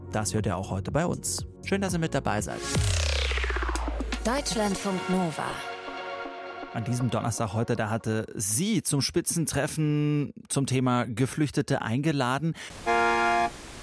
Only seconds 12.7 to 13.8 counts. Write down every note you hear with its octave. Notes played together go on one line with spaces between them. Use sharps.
A#3 F4 A#4 F5 G#5